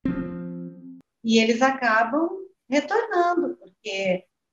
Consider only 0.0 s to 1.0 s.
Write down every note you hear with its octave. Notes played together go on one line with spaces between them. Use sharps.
F3 C4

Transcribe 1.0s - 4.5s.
E eles acabam retornando, porque